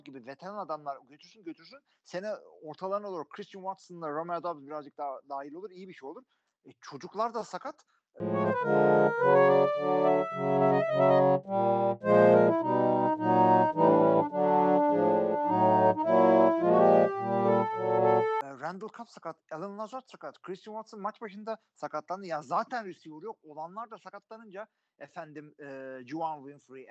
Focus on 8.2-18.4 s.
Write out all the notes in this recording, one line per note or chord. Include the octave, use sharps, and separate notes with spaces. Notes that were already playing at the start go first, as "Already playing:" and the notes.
Already playing: A2 F3 G#3
C#5
C5
B4
D3 F3 G#3 A#4
C#3 F#3 B4
C#5
D5
D3 F#3
E5
C#3 F#3
E5
D#5
E5
C#3 F#3 D#5
E5
D#5
A#2 G3
A#2 F3 G#3 C5
A#4
E4
B2 G3 D#4
A#2 F#3 D#4
A2 E3 G3 D#4
D4
C#4
D4
D3 F#3 D4
A2 F3 G#3
A2 F#3 D#4
D#4
A#2 F#3 E4
A#2 F3 G#3 F4
F#4
G4
A#2 G3
A4
A#2 F#3
A4